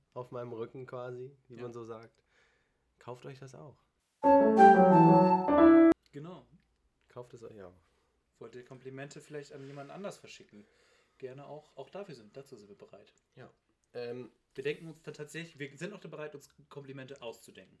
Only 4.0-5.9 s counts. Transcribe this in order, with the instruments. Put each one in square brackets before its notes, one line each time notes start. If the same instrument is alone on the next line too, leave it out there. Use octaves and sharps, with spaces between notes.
[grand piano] C#4 [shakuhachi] A5
[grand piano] A3
[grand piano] G3 [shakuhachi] G5
[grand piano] F#3
[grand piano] E3 [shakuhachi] A5
[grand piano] F#3
D4
E4